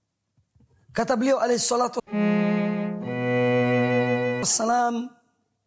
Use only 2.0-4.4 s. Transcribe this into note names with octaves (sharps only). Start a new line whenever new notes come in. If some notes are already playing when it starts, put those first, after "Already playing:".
F3 G#3
B2 B4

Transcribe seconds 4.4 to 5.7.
wassalam